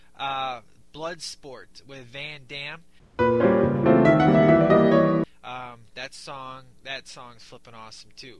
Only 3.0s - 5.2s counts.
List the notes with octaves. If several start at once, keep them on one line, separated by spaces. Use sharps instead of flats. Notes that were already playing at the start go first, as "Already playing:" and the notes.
A#2 B4
G3 A#3 C#4 C5
C#3
E3 A3 C4 F4
D#3 E5
F#5
G3 A#3
E5
E3 E5
D5
G3 A#3 D#5
E3 C#5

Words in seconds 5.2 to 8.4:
Um, that song, that song's flipping awesome too.